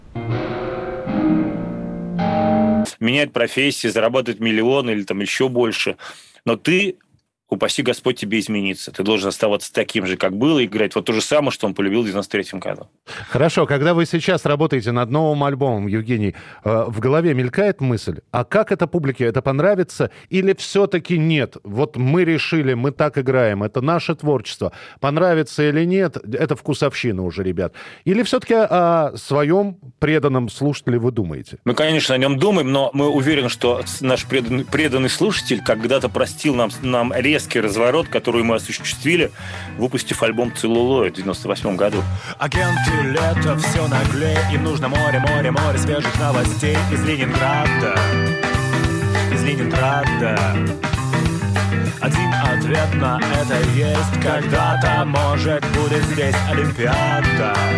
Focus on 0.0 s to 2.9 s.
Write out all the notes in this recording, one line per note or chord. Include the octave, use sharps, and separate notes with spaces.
A#2 F4
F4 F#4 B4 C5 F#5
G3 G#3 B3 C4 D#4 E4
F3 A#3
G#2 A3 G#4 D#5 G5 G#5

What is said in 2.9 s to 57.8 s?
Меняет профессии, зарабатывает миллион или там еще больше. Но ты упаси Господь тебе измениться. Ты должен оставаться таким же, как было, и играть вот то же самое, что он полюбил в 93 году. Хорошо, когда вы сейчас работаете над новым альбомом, Евгений, э, в голове мелькает мысль, а как это публике, это понравится, или все-таки нет? Вот мы решили, мы так играем, это наше творчество. Понравится или нет, это вкусовщина уже, ребят. Или все-таки о своем преданном слушателе вы думаете? Мы, конечно, о нем думаем, но мы уверены, что наш преданный, преданный слушатель когда-то простил нам, нам резкий разворот, который мы осуществили, выпустив альбом «Целлулоид» в 98 году. Агенты лето, все наглее, им нужно море, море, море свежих новостей из Ленинграда. Из Ленинграда. Один ответ на это есть Когда-то, может, будет здесь Олимпиада Да, да,